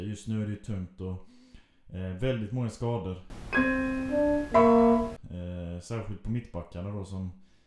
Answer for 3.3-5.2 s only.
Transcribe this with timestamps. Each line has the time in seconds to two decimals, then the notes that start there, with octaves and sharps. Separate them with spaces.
3.53 C4 G#6 D#7
4.11 D4
4.54 A#3 E5 B5 C#6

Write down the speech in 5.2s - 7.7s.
Eh, särskilt på mittbackarna då som...